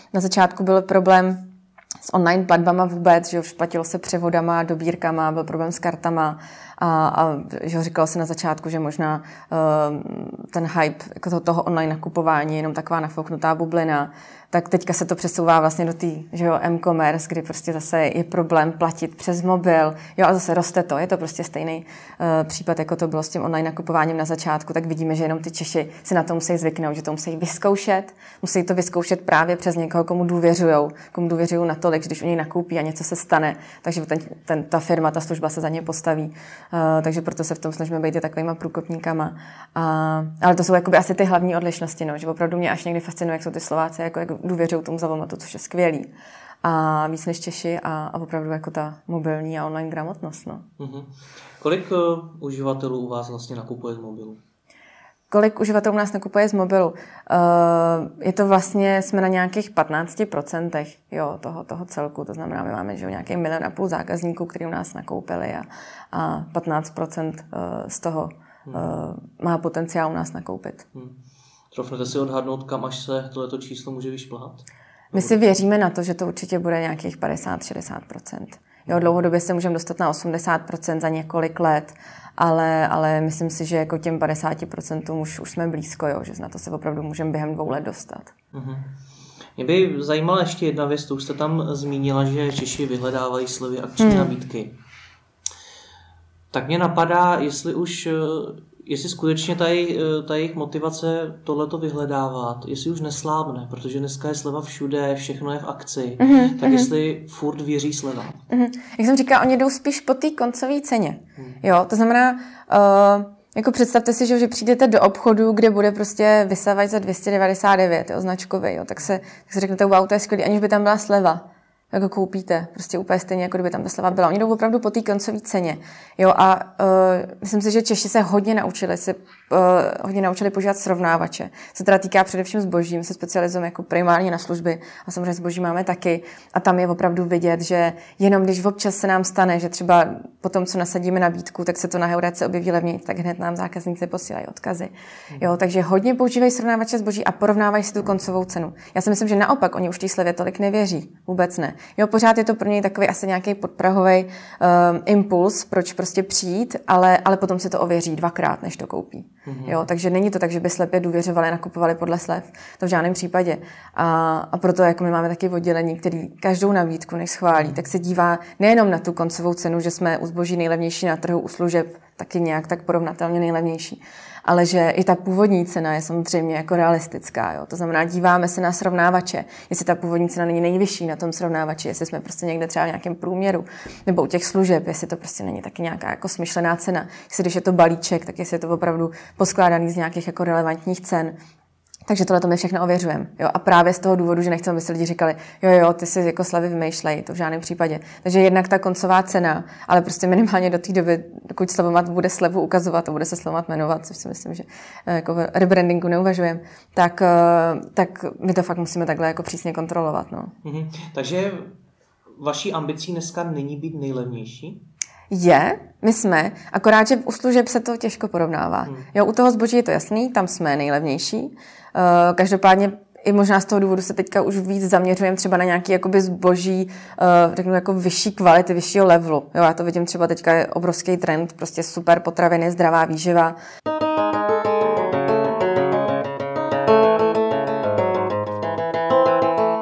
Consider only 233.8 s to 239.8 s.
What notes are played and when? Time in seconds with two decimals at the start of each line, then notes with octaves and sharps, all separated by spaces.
233.86 D#4
234.01 D#4
234.17 G#3
234.33 G#3
234.49 A4
234.65 G#3
234.81 D#2
234.97 F#3
235.13 C#3
235.28 A3
235.44 D#2
235.60 F#3
235.76 C#3
235.92 G#3
236.08 C#3
236.24 C#3
236.40 C#3
236.56 D#4
236.71 C#3
236.87 A3
237.03 E3
237.19 A3
237.35 A3
237.51 C#3
237.67 A3
237.83 G#2
237.98 F#3
238.14 G#2
238.30 G#2
238.46 G#2
238.63 E3
238.78 E3
238.94 E3
239.10 C4
239.26 E3
239.42 E3
239.58 A3